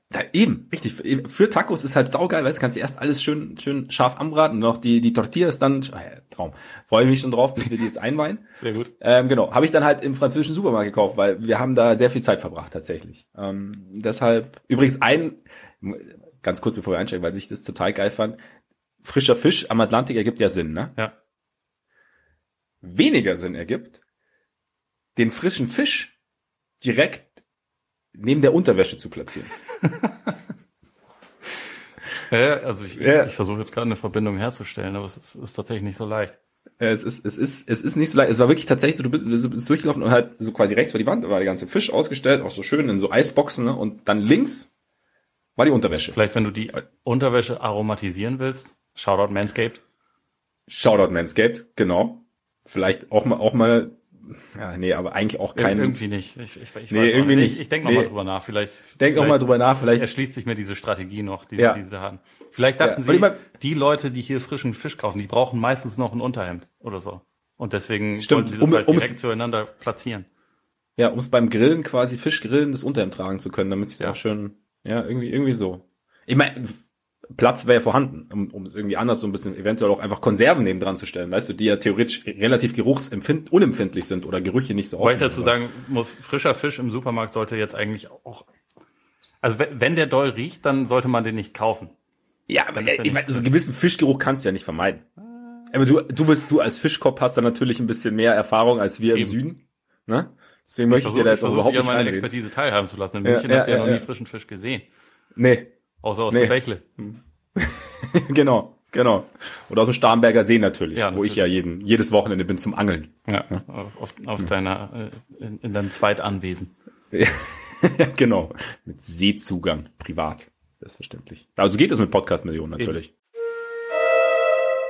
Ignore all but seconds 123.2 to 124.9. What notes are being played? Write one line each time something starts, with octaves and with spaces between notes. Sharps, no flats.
A#4
C5 D#5 E5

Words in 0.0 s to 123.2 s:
da, eben, richtig. Für, Tacos ist halt saugeil, weißt du, kannst du erst alles schön, schön scharf anbraten, noch die, die Tortillas dann, ja, Traum. Freue mich schon drauf, bis wir die jetzt einweihen. Sehr gut. Ähm, genau, habe ich dann halt im französischen Supermarkt gekauft, weil wir haben da sehr viel Zeit verbracht tatsächlich. Ähm, deshalb, übrigens ein, ganz kurz bevor wir einsteigen, weil ich das total geil fand, frischer Fisch am Atlantik ergibt ja Sinn, ne? Ja. Weniger Sinn ergibt, den frischen Fisch direkt neben der Unterwäsche zu platzieren. Ja, also ich, Ja. ich, ich versuche jetzt gerade eine Verbindung herzustellen, aber es ist, ist tatsächlich nicht so leicht. Es ist, es ist, es ist nicht so leicht. Es war wirklich tatsächlich so, du bist, du bist durchgelaufen und halt so quasi rechts war die Wand, da war der ganze Fisch ausgestellt, auch so schön in so Eisboxen, ne? Und dann links war die Unterwäsche. Vielleicht, wenn du die Unterwäsche aromatisieren willst, Shoutout Manscaped. Shoutout Manscaped, genau. Vielleicht auch mal, auch mal, ja, nee, aber eigentlich auch kein, irgendwie nicht. Ich, ich, ich Nee, irgendwie nicht. Ich, ich denke Nee. nochmal drüber nach. Vielleicht, denk mal vielleicht drüber nach, vielleicht, erschließt sich mir diese Strategie noch, die, Ja. die sie da hatten. Vielleicht dachten Ja, sie, mein- die Leute, die hier frischen Fisch kaufen, die brauchen meistens noch ein Unterhemd oder so. Und deswegen Stimmt, wollten sie das um- halt um's- direkt zueinander platzieren. ja, um es beim Grillen quasi Fischgrillen das Unterhemd tragen zu können, damit es Ja. auch schön, ja, irgendwie, irgendwie so. Ich meine, Platz wäre ja vorhanden, um, um es irgendwie anders so ein bisschen eventuell auch einfach Konserven neben dran zu stellen, weißt du, die ja theoretisch relativ geruchsempfind unempfindlich sind oder Gerüche nicht so Wobei ich aufnehmen, dazu sagen muss, frischer Fisch im Supermarkt sollte jetzt eigentlich auch, also wenn, der doll riecht, dann sollte man den nicht kaufen. Ja, aber äh, ich meine, so einen gewissen Fischgeruch kannst du ja nicht vermeiden. Aber du, du bist, du als Fischkopf hast da natürlich ein bisschen mehr Erfahrung als wir im Eben. Süden. Ne? Deswegen möchte ich dir da jetzt auch überhaupt dir nicht meine reinreden. Expertise teilhaben zu lassen. In Ja, München ja, habt ihr ja, noch nie ja. frischen Fisch gesehen. Nee, Außer aus Nee. der Bächle. genau, genau. Oder aus dem Starnberger See natürlich, Ja, wo natürlich. ich ja jeden, jedes Wochenende bin zum Angeln. Ja, auf, auf, auf deiner, äh, in, in deinem Zweitanwesen. ja, genau. Mit Seezugang, privat. Selbstverständlich. Also geht es mit Podcast-Millionen natürlich.